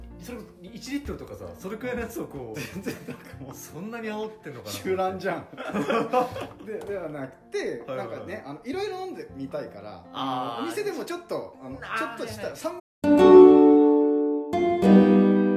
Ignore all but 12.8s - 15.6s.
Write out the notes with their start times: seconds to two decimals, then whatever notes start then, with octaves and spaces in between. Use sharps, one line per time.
13.04 D4
13.17 D4 F#4 A4
14.53 F4
14.82 G3 B3 D#4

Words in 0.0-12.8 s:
それこそ1リットルとかさそれくらいのやつをこう全然なんかもうそんなに煽ってんのかな？集団じゃん。でではなくてはいはいなんかねあのいろいろ飲んでみたいからお店でもちょっとあのちょっとしたは